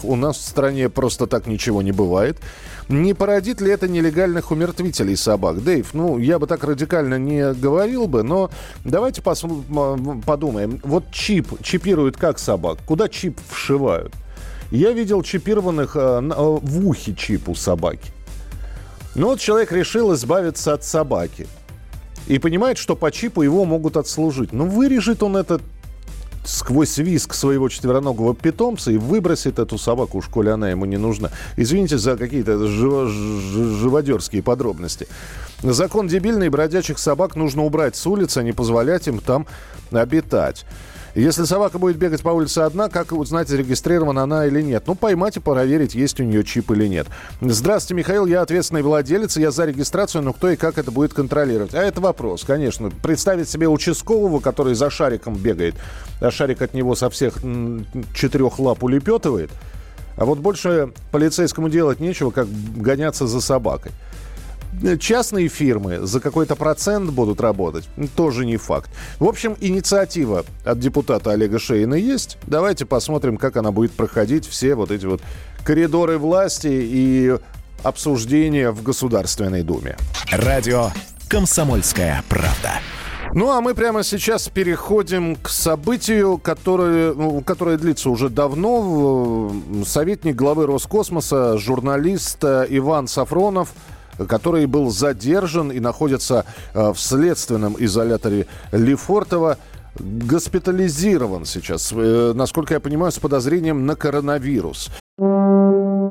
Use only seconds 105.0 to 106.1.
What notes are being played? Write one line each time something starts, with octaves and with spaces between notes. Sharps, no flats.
G3
G3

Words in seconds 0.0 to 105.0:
У нас в стране просто так ничего не бывает. Не породит ли это нелегальных умертвителей собак? Дэйв, ну, я бы так радикально не говорил бы, но давайте подумаем. Вот чип, чипируют как собак? Куда чип вшивают? Я видел чипированных э, в ухе чип у собаки. Ну вот человек решил избавиться от собаки и понимает, что по чипу его могут отслужить. Ну, вырежет он это сквозь виск своего четвероногого питомца и выбросит эту собаку, уж коли она ему не нужна. Извините за какие-то жив... живодерские подробности. Закон дебильный, бродячих собак нужно убрать с улицы, а не позволять им там обитать. Если собака будет бегать по улице одна, как узнать, зарегистрирована она или нет? Ну, поймать и проверить, есть у нее чип или нет. Здравствуйте, Михаил, я ответственный владелец, я за регистрацию, но кто и как это будет контролировать? А это вопрос, конечно. Представить себе участкового, который за шариком бегает, а шарик от него со всех четырех лап улепетывает, а вот больше полицейскому делать нечего, как гоняться за собакой частные фирмы за какой-то процент будут работать, тоже не факт. В общем, инициатива от депутата Олега Шейна есть. Давайте посмотрим, как она будет проходить все вот эти вот коридоры власти и обсуждения в Государственной Думе. Радио «Комсомольская правда». Ну а мы прямо сейчас переходим к событию, которое, ну, которое длится уже давно. Советник главы Роскосмоса, журналист э, Иван Сафронов– который был задержан и находится э, в следственном изоляторе Лефортово госпитализирован сейчас, э, насколько я понимаю, с подозрением на коронавирус.